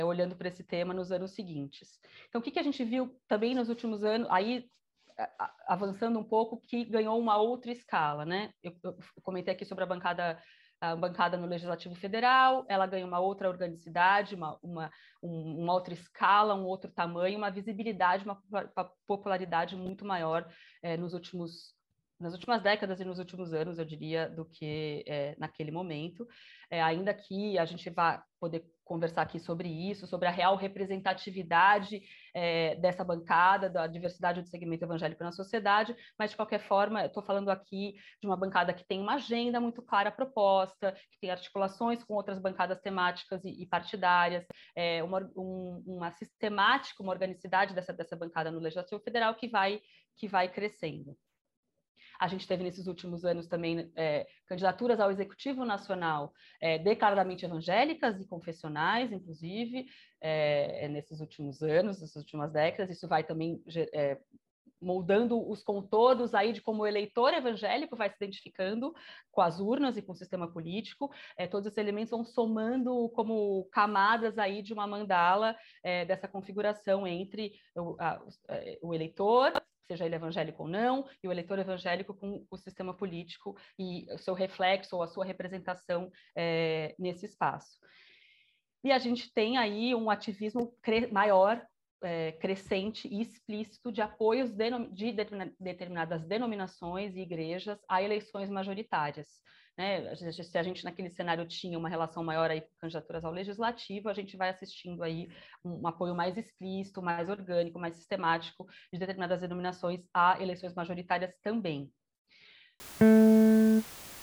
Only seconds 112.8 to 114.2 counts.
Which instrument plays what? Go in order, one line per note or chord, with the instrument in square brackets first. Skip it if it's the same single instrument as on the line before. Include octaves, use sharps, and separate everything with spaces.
[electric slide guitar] A3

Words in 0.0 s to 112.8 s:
olhando para esse tema nos anos seguintes. Então, o que, que a gente viu também nos últimos anos, aí avançando um pouco, que ganhou uma outra escala, né? Eu, eu comentei aqui sobre a bancada a bancada no Legislativo Federal, ela ganha uma outra organicidade, uma, uma, um, uma outra escala, um outro tamanho, uma visibilidade, uma popularidade muito maior é, nos últimos nas últimas décadas e nos últimos anos, eu diria, do que é, naquele momento. É, ainda que a gente vá poder conversar aqui sobre isso, sobre a real representatividade é, dessa bancada, da diversidade do segmento evangélico na sociedade, mas de qualquer forma, estou falando aqui de uma bancada que tem uma agenda muito clara proposta, que tem articulações com outras bancadas temáticas e, e partidárias, é, uma, um, uma sistemática, uma organicidade dessa, dessa bancada no Legislativo Federal que vai, que vai crescendo. A gente teve nesses últimos anos também é, candidaturas ao Executivo Nacional é, declaradamente evangélicas e confessionais, inclusive, é, é nesses últimos anos, nessas últimas décadas. Isso vai também é, moldando os contornos aí de como o eleitor evangélico vai se identificando com as urnas e com o sistema político. É, todos esses elementos vão somando como camadas aí de uma mandala é, dessa configuração entre o, a, o eleitor, seja ele evangélico ou não, e o eleitor evangélico com o sistema político e o seu reflexo ou a sua representação é, nesse espaço. E a gente tem aí um ativismo maior é, crescente e explícito de apoios de determinadas denominações e igrejas a eleições majoritárias. Né? Se a gente naquele cenário tinha uma relação maior aí com candidaturas ao legislativo, a gente vai assistindo aí um, apoio mais explícito, mais orgânico, mais sistemático de determinadas denominações a eleições majoritárias também.